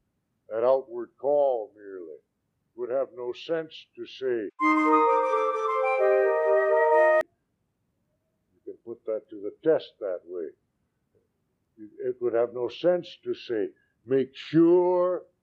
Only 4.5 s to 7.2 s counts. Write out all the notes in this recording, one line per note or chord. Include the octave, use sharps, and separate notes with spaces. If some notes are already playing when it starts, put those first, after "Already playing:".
D#4 C6
C6
A#4
D#6
C5 D6
D6
A4
D6
A4 D6
C6
C5
G5
G4 D#5
A#4
G4
A#4
F4 D#5